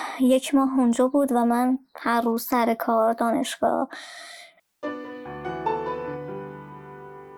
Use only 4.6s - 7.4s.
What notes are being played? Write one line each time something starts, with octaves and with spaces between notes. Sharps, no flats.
B3 D4 D5
B3
D2
E3 F#4 F#5
B3 A4 A5
B3 B4 B5
D3
G3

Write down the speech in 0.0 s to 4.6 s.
یک ماه اونجا بود و من هر روز سر کار دانشگاه